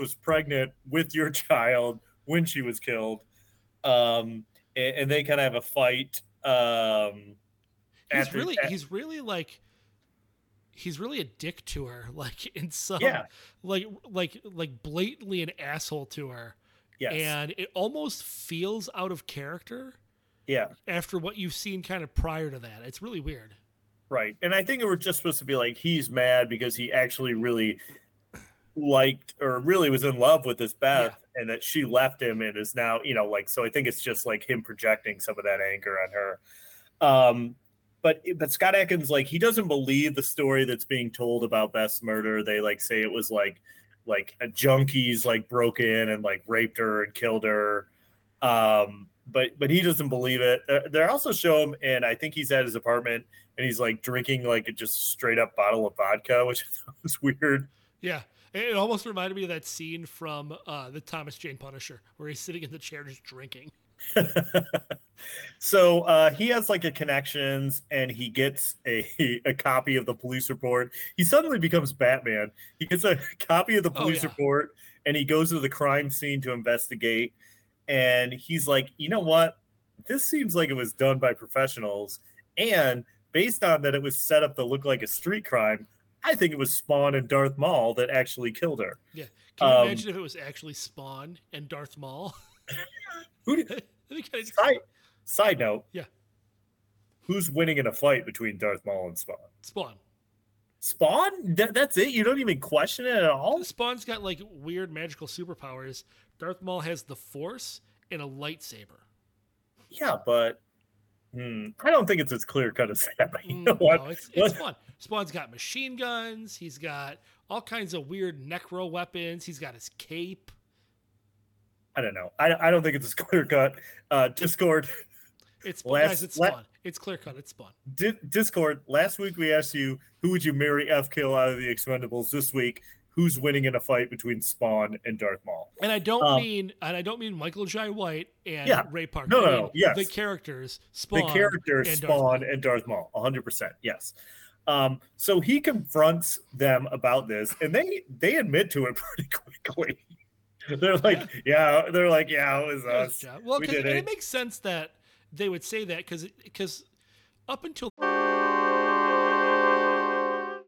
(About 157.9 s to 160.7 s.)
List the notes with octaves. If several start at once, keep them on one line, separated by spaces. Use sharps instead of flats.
G#3 D4 F#4 G4 C5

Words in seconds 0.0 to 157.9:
was pregnant with your child when she was killed," um, and, and they kind of have a fight. Um, He's after- really at- he's really like he's really a dick to her, like in some Yeah. like like like blatantly an asshole to her. yes, And it almost feels out of character yeah. after what you've seen kind of prior to that. It's really weird. Right. And I think it was just supposed to be like he's mad because he actually really liked or really was in love with this Beth and that she left him and is now, you know, like so I think it's just like him projecting some of that anger on her. Um but but Scott Adkins like he doesn't believe the story that's being told about Beth's murder. They like say it was like like a junkies like broke in and like raped her and killed her. Um but but he doesn't believe it. Uh, They also show him and I think he's at his apartment and he's like drinking like a just straight up bottle of vodka, which I thought was weird. Yeah. It almost reminded me of that scene from uh, the Thomas Jane Punisher where he's sitting in the chair just drinking. So uh, he has like a connections and he gets a, a copy of the police report. He suddenly becomes Batman. He gets a copy of the Oh, police yeah. report and he goes to the crime scene to investigate. And he's like, you know what? This seems like it was done by professionals. And based on that, it was set up to look like a street crime. I think it was Spawn and Darth Maul that actually killed her. Yeah. Can you Um, imagine if it was actually Spawn and Darth Maul? Who be side, side note, yeah. who's winning in a fight between Darth Maul and Spawn? Spawn. Spawn? That, that's it? You don't even question it at all? Spawn's got like weird magical superpowers. Darth Maul has the Force and a lightsaber. Yeah, but hmm, I don't think it's as clear cut as that. But you know Mm, what? No, it's, it's Spawn. Spawn's got machine guns. He's got all kinds of weird necro weapons. He's got his cape. I don't know. I, I don't think it's as clear cut. Uh, Discord, It's Last- guys. It's la- Spawn. it's clear cut. It's Spawn. Di- Discord. Last week we asked you who would you marry F kill out of the Expendables. This week, who's winning in a fight between Spawn and Darth Maul? And I don't Um, mean and I don't mean Michael Jai White and Yeah. Ray Park. No, no, no, yes. The characters Spawn. the characters and Spawn Maul. and Darth Maul, 100%. Yes. Um, so he confronts them about this, and they they admit to it pretty quickly. They're like, yeah, they're like, yeah, it was us. Well, we 'cause- did it. it makes sense that they would say that because because up until